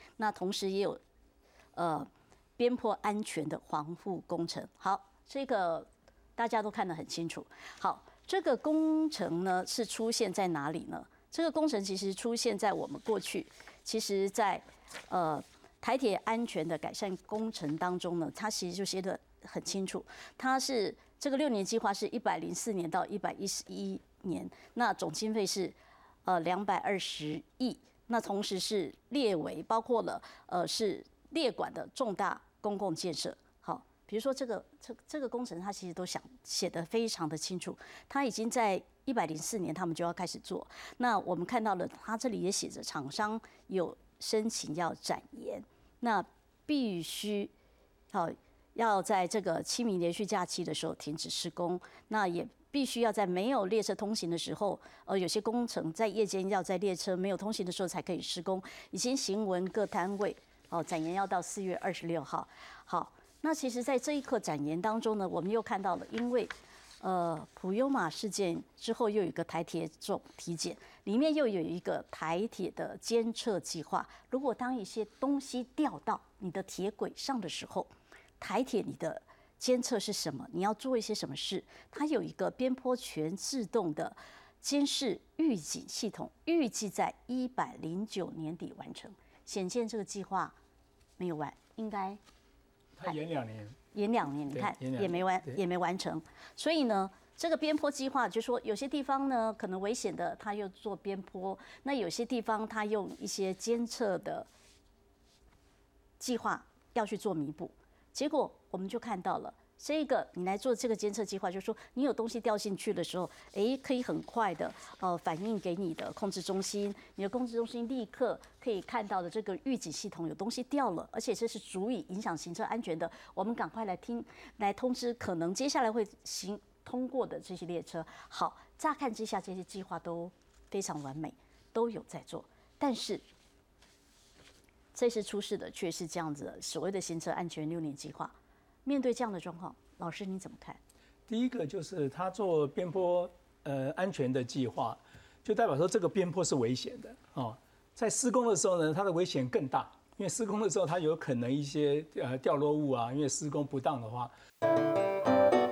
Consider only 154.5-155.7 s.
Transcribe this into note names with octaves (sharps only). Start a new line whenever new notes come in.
D3 E4
D3
G3 G5
G2 C4 D5
B3 F#4 A4 D5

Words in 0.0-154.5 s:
那同时也有。呃，边坡安全的防护工程，好，这个大家都看得很清楚。好，这个工程呢是出现在哪里呢？这个工程其实出现在我们过去，其实在呃台铁安全的改善工程当中呢，它其实就写的很清楚，它是这个六年计划是一百零四年到一百一十一年，那总经费是呃两百二十亿，那同时是列为包括了呃是。列管的重大公共建设，好，比如说这个这这个工程，它其实都想写的非常的清楚。它已经在一百零四年，他们就要开始做。那我们看到了，它这里也写着，厂商有申请要展延，那必须好要在这个清明连续假期的时候停止施工。那也必须要在没有列车通行的时候，呃，有些工程在夜间要在列车没有通行的时候才可以施工。已经行文各单位。哦，展延要到四月二十六号。好，那其实，在这一刻展延当中呢，我们又看到了，因为呃普悠玛事件之后，又有一个台铁总体检，里面又有一个台铁的监测计划。如果当一些东西掉到你的铁轨上的时候，台铁你的监测是什么？你要做一些什么事？它有一个边坡全自动的监视预警系统，预计在一百零九年底完成。显见这个计划没有完，应该它延两年，延两年，你看也没完，也没完成。所以呢，这个边坡计划就说有些地方呢可能危险的，它又做边坡；那有些地方它用一些监测的计划要去做弥补。结果我们就看到了这个你来做这个监测计划，就是说你有东西掉进去的时候，诶，可以很快的呃反映给你的控制中心，你的控制中心立刻可以看到的这个预警系统有东西掉了，而且这是足以影响行车安全的，我们赶快来听来通知可能接下来会行通过的这些列车。好，乍看之下这些计划都非常完美，都有在做，但是这次出事的却是这样子的所谓的行车安全六年计划。面对这样的状况，老师你怎么看？第一个就是他做边坡呃安全的计划，就代表说这个边坡是危险的哦。在施工的时候呢，它的危险更大，因为施工的时候它有可能一些呃掉落物啊，因为施工不当的话，